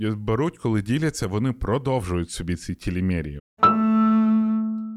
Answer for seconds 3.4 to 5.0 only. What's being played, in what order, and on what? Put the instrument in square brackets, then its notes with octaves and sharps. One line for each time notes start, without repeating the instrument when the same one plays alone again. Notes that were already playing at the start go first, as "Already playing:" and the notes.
[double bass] A3 [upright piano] E6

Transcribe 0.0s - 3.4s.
беруть, коли діляться, вони продовжують собі ці телемерії.